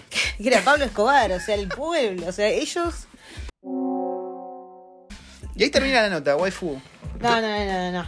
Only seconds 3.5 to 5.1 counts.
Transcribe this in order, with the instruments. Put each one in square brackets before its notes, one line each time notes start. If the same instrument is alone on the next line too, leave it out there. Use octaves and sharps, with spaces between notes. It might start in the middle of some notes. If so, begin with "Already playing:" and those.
[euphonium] F#3 [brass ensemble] C4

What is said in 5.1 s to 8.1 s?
Y ahí termina la nota, waifu. No, no, no, no, no.